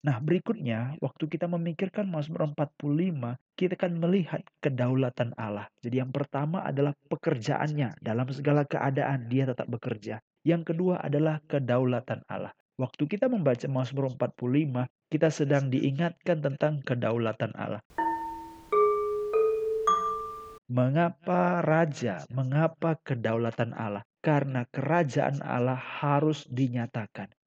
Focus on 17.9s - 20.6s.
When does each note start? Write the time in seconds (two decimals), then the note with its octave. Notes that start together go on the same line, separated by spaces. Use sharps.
17.98 E4
18.72 G#4
19.33 A4
19.87 D6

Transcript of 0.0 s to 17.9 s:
Nah, berikutnya waktu kita memikirkan Mazmur 45, kita akan melihat kedaulatan Allah. Jadi yang pertama adalah pekerjaannya. Dalam segala keadaan dia tetap bekerja. Yang kedua adalah kedaulatan Allah. Waktu kita membaca Mazmur 45, kita sedang diingatkan tentang kedaulatan Allah.